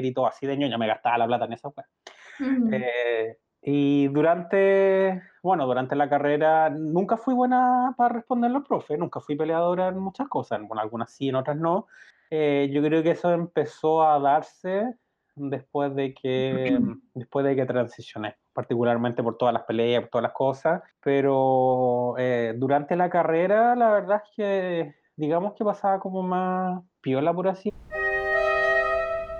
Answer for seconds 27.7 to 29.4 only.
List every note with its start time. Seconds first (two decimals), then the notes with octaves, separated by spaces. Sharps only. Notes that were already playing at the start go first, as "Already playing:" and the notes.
27.93 G4 C5 D#5
28.33 E5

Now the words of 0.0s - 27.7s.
y todo así de ñoña, me gastaba la plata en esa eh, y durante, bueno, durante la carrera nunca fui buena para responder los profes, nunca fui peleadora en muchas cosas, bueno, algunas sí, en otras no, eh, yo creo que eso empezó a darse después de que después de que transicioné, particularmente por todas las peleas, por todas las cosas, pero eh, durante la carrera la verdad es que digamos que pasaba como más piola, por así